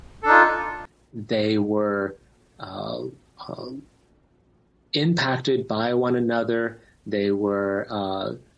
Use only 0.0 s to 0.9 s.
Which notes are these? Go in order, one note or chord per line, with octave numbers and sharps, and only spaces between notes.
D4 D#4 F4 A4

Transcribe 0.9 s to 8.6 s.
they were uh, um, impacted by one another. They were uh,